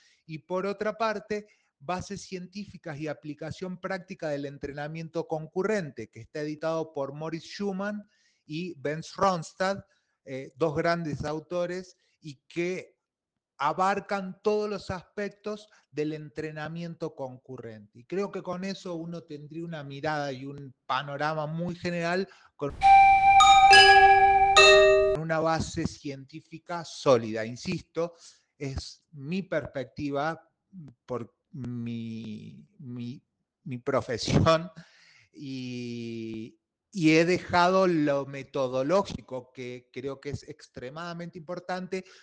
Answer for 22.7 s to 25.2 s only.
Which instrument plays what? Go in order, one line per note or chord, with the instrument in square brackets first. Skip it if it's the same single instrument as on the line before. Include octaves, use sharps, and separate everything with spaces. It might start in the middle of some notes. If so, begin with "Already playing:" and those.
[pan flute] G5
[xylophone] D#6
G4 G#6 F#7
G4 D#5 D#6